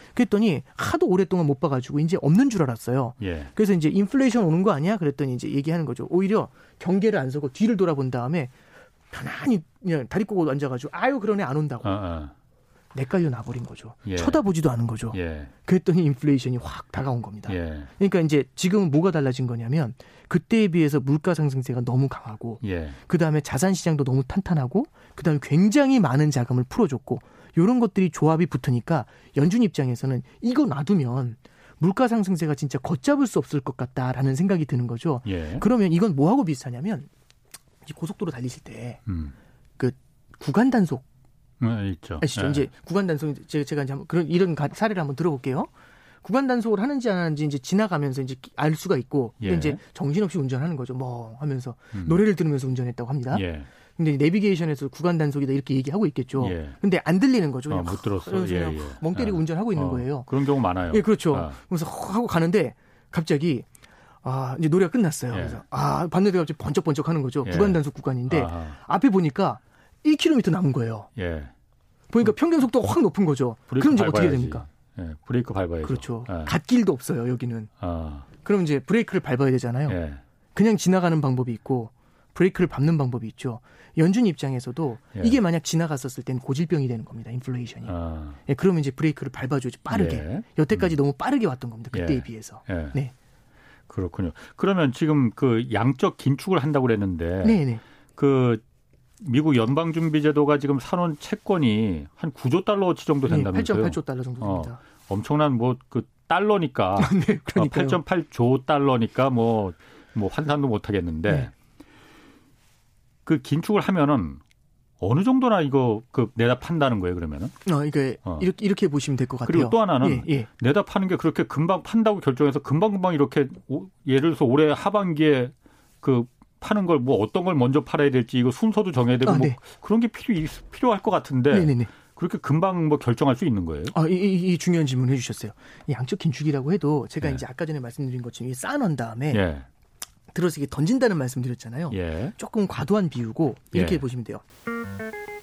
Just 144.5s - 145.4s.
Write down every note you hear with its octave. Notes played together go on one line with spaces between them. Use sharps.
A#3
G2
A3
G#4
G#4